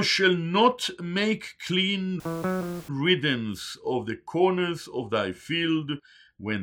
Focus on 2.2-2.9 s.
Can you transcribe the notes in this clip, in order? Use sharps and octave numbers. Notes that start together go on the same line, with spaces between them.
E3
F#3
F3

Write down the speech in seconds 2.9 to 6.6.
riddance of the corners of thy field when